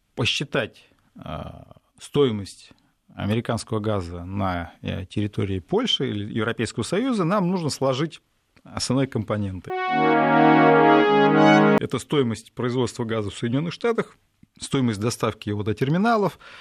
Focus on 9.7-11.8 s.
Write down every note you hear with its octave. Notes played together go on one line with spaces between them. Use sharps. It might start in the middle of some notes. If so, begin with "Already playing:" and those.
Already playing: F#4
D#3 A#3 C#4
F#4
G#4
D#3 G#3 C#4
F#5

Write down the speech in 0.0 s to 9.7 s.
посчитать стоимость американского газа на территории Польши или Европейского Союза, нам нужно сложить основные компоненты.